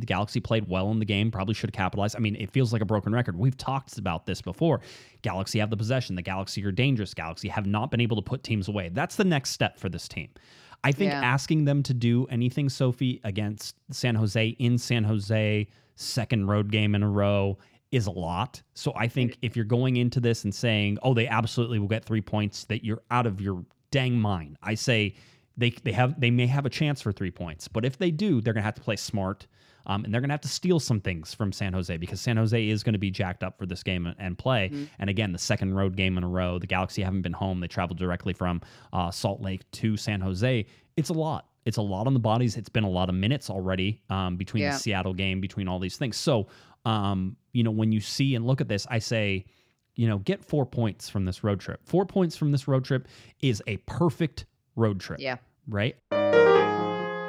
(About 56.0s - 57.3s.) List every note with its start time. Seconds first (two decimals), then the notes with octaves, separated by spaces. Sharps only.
56.11 G#2 D5
56.33 F3 A#4
56.46 G4
56.55 G#2 G#4
56.77 F3
56.99 F3